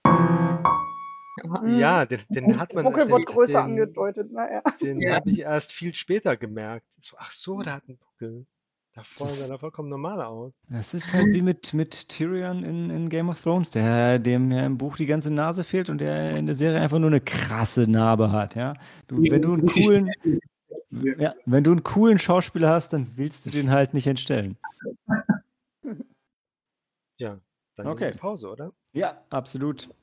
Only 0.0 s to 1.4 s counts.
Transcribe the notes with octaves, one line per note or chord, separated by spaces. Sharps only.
F2 C3 E3 C#6
C#6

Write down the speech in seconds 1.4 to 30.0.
Ja, den, den hat man. Der Buckel den, wird größer den, angedeutet, naja. Den ja. habe ich erst viel später gemerkt. So, ach so, der hat einen Buckel. Davor sah er vollkommen normal aus. Das ist halt wie mit, mit Tyrion in, in Game of Thrones, der dem ja im Buch die ganze Nase fehlt und der in der Serie einfach nur eine krasse Narbe hat, ja. Du, wenn du einen coolen, ja, wenn du einen coolen Schauspieler hast, dann willst du den halt nicht entstellen. Ja, dann okay. Pause, oder? Ja, absolut.